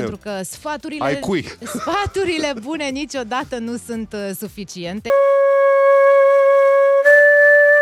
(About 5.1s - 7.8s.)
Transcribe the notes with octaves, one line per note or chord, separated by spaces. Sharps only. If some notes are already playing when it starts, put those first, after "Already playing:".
Already playing: C#5
D5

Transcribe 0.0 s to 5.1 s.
pentru că sfaturile, Ai cui? sfaturile bune niciodată nu sunt uh, suficiente.